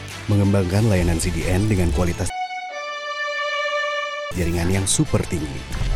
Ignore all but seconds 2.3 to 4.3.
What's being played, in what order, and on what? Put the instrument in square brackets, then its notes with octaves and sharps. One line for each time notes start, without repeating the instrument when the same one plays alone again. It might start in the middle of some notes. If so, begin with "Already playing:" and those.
Already playing: [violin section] F#5
D5